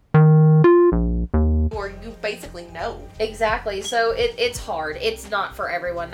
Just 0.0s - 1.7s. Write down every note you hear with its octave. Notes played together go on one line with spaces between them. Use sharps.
D#3
F4
A#1
D#2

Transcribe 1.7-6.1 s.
or you basically know. Exactly. So it, it's hard. It's not for everyone.